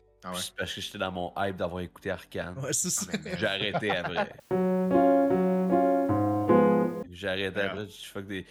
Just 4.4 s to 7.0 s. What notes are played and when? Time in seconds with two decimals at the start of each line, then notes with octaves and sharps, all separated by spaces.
4.51 F#3
4.91 C#4 F4
5.30 F#3
5.70 C#4 F4
6.09 G#2
6.48 F3 G#3 B3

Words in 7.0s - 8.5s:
J'ai arrêté Ouais. après. Je fuck des.